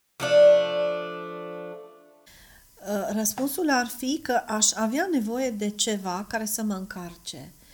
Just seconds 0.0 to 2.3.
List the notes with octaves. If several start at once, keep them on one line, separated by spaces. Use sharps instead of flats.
F3 A3 D4